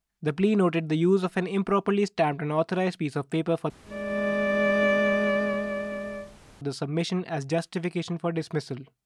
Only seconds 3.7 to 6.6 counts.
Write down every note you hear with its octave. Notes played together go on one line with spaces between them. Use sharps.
G#3 D5